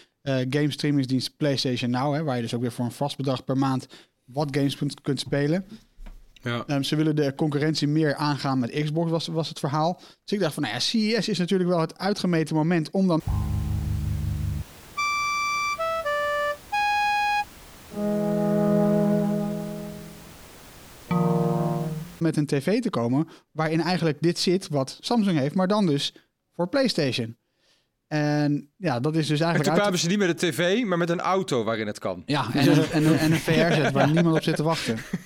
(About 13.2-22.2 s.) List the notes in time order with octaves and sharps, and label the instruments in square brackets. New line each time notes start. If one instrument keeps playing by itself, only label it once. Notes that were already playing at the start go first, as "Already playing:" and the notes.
[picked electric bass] G1 D2 G#2
[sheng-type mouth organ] D6
E5
D5
G#5
[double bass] E3 G#3
[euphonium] A#2 [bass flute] D#3 [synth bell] F3